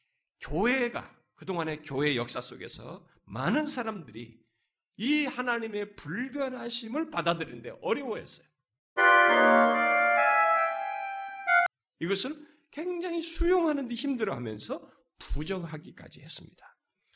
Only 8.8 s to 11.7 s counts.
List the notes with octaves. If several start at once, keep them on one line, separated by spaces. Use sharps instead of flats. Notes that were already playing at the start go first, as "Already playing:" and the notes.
F4 G4 B4 D5 C6
A#3 D#4 C#5 C6
D5 F5
E5 G#5
G5
F5 F#5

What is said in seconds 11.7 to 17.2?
이것을 굉장히 수용하는데 힘들어하면서 부정하기까지 했습니다.